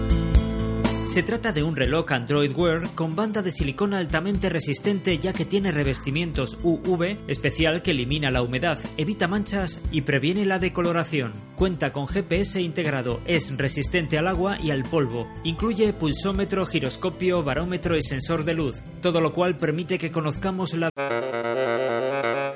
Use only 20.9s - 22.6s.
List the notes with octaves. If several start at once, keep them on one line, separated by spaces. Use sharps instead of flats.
C#3
A#2
C3
A#2
A#2
C3
A#2
C3
A#2
C3
C#3
A#2
C#3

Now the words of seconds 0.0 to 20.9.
Se trata de un reloj Android Wear con banda de silicona altamente resistente ya que tiene revestimientos UV especial que elimina la humedad, evita manchas y previene la decoloración. Cuenta con GPS integrado, es resistente al agua y al polvo. Incluye pulsómetro, giroscopio, barómetro y sensor de luz, todo lo cual permite que conozcamos la